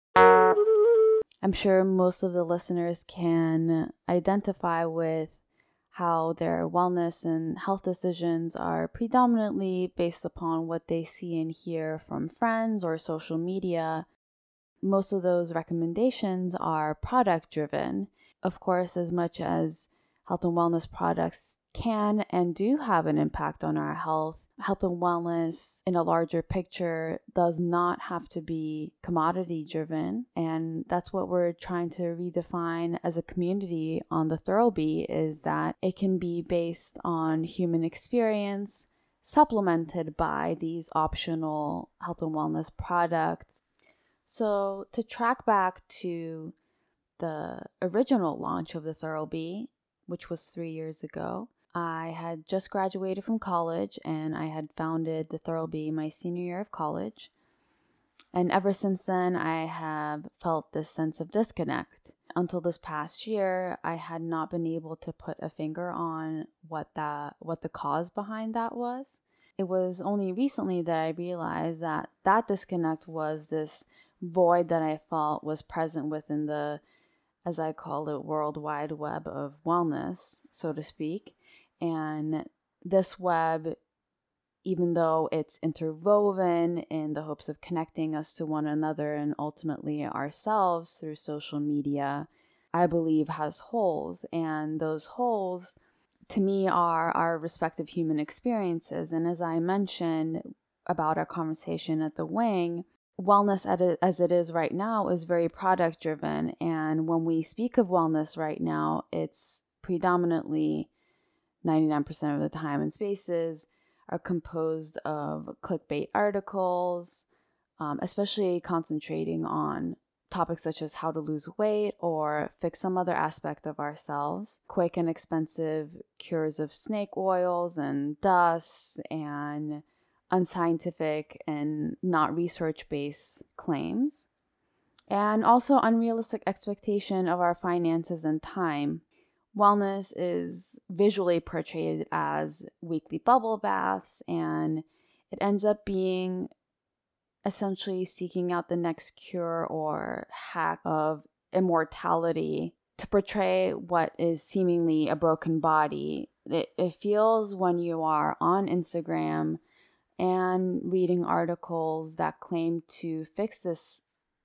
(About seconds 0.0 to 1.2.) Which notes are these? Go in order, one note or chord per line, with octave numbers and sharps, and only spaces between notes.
F#3 A#4
A4
G#4
A4
G#4
A#4
A4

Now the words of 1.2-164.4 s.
I'm sure most of the listeners can identify with how their wellness and health decisions are predominantly based upon what they see and hear from friends or social media. Most of those recommendations are product driven. Of course, as much as health and wellness products can and do have an impact on our health. Health and wellness in a larger picture does not have to be commodity driven. And that's what we're trying to redefine as a community on the Thirlby is that it can be based on human experience, supplemented by these optional health and wellness products. So, to track back to the original launch of the Thirlby, which was three years ago. I had just graduated from college and I had founded the Thirlby my senior year of college. And ever since then, I have felt this sense of disconnect. Until this past year, I had not been able to put a finger on what that what the cause behind that was. It was only recently that I realized that that disconnect was this void that I felt was present within the as I call it, world wide web of wellness, so to speak. And this web, even though it's interwoven in the hopes of connecting us to one another and ultimately ourselves through social media, I believe has holes. And those holes, to me, are our respective human experiences. And as I mentioned about our conversation at the wing, wellness as it is right now is very product driven. And when we speak of wellness right now, it's predominantly 99% of the time and spaces are composed of clickbait articles, um, especially concentrating on topics such as how to lose weight or fix some other aspect of ourselves, quick and expensive cures of snake oils and dust and unscientific and not research based claims, and also unrealistic expectation of our finances and time. Wellness is visually portrayed as weekly bubble baths, and it ends up being essentially seeking out the next cure or hack of immortality to portray what is seemingly a broken body. It, it feels when you are on Instagram and reading articles that claim to fix this